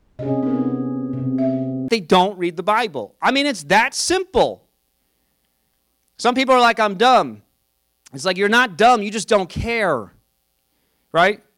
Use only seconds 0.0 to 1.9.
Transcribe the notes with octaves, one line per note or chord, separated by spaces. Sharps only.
C3 C#4 G#4 D#5
B3 D#4 A#4
C3
E5